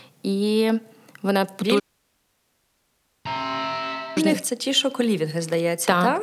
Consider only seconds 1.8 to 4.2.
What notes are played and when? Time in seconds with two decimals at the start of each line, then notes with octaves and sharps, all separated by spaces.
3.26 E5 A#5